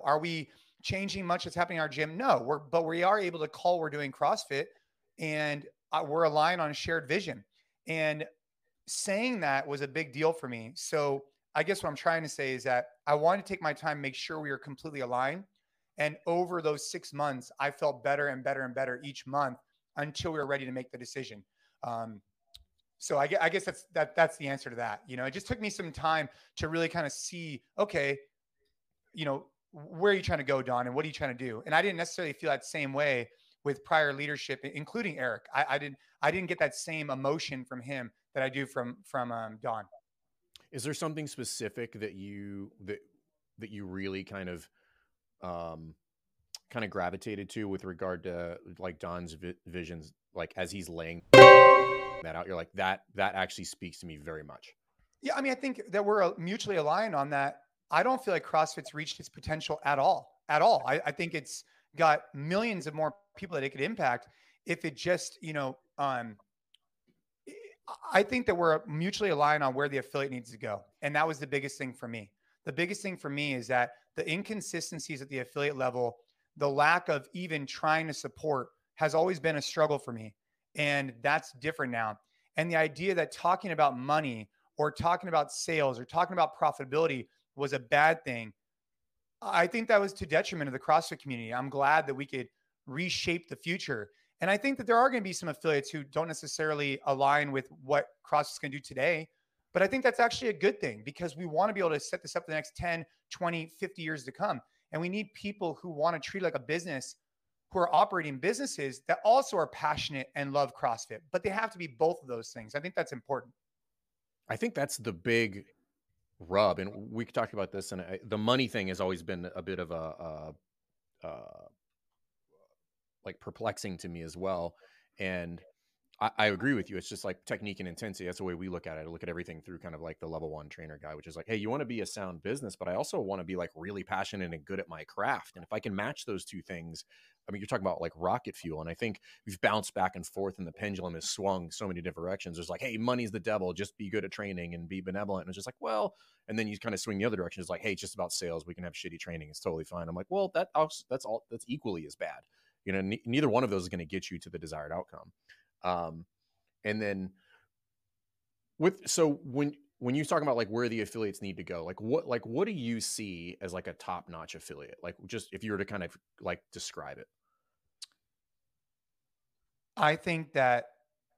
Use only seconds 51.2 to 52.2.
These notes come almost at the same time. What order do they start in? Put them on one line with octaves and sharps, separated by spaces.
C5 G4 C#5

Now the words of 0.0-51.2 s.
Are we changing much that's happening in our gym? No. We're, but we are able to call we're doing CrossFit and uh, we're aligned on a shared vision. And saying that was a big deal for me. So I guess what I'm trying to say is that I wanted to take my time, make sure we are completely aligned and over those six months, I felt better and better and better each month until we were ready to make the decision. Um, so I, I guess that's that that's the answer to that. You know, it just took me some time to really kind of see, okay, you know, where are you trying to go, Don, and what are you trying to do? And I didn't necessarily feel that same way with prior leadership, including Eric. I, I didn't I didn't get that same emotion from him that I do from from um, Don. Is there something specific that you that that you really kind of um, kind of gravitated to with regard to like Don's vi- visions, like as he's laying